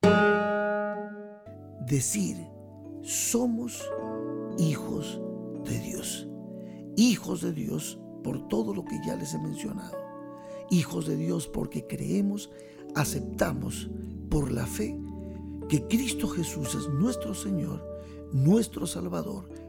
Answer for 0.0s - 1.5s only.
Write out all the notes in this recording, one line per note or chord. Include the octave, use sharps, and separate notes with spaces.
G#3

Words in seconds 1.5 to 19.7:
decir, somos hijos de Dios. Hijos de Dios por todo lo que ya les he mencionado. Hijos de Dios porque creemos, aceptamos por la fe que Cristo Jesús es nuestro Señor, nuestro Salvador,